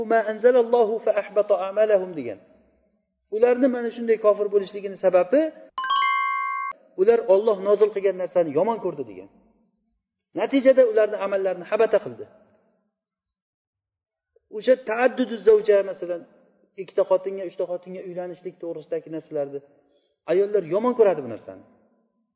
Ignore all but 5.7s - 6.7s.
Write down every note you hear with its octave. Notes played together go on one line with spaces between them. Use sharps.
C6
G6
C#6
C6
C7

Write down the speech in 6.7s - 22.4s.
ular olloh nozil qilgan narsani yomon ko'rdi degan. Natijada ularni amallarini habata qildi. O'sha taaddudu zavja masalan ikkita xotinga uchta xotinga uylanishlik to'g'risidagi narsalarni ayollar yomon ko'radi bu narsani.